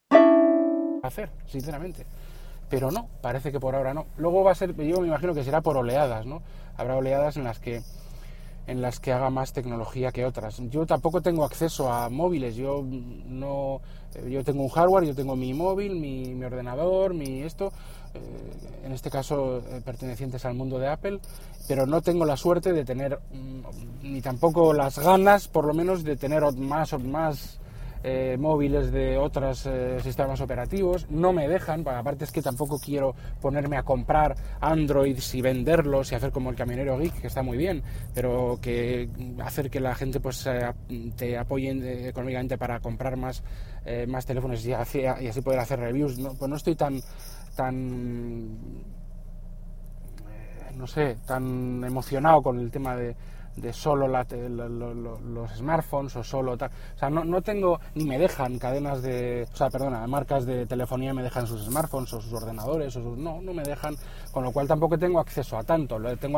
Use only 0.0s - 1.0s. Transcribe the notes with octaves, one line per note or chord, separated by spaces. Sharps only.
C#4 D4 E4 E5